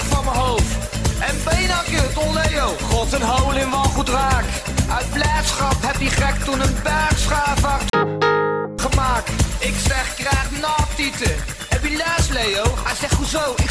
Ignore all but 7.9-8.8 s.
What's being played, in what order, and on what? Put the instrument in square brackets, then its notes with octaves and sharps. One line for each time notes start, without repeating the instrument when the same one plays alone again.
[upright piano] G#2 D#3 G#3 [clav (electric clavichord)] G#4 A#4
[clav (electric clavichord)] G#4 A#4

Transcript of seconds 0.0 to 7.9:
van mijn hoofd. En Benakje, Don Leo, god een hol in goed raak. Uit blijdschap heb die gek toen een bergschaafhard